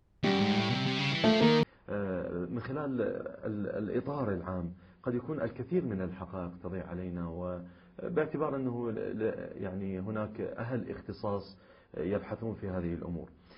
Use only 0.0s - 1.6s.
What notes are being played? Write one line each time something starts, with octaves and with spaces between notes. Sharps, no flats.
F#2 G3
G#2
A#2
A2
B2
C3
C3
C#3
E3
F3 A3
D#3 A#3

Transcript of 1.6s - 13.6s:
آه، من خلال الإطار العام قد يكون الكثير من الحقائق تضيع علينا وباعتبار أنه يعني هناك أهل اختصاص يبحثون في هذه الأمور.